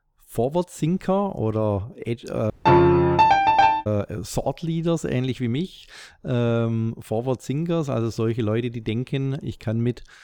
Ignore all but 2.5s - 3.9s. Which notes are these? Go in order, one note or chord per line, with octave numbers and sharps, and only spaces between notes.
F2 C#3 F3 A5
A5
G5
A5
G5
A5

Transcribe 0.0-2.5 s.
Forward Thinker oder äh,